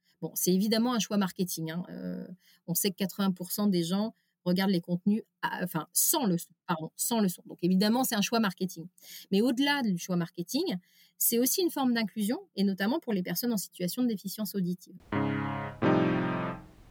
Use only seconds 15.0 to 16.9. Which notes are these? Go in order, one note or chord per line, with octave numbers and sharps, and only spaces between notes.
G#2 C#3
A2 C3 F3 G3 D#4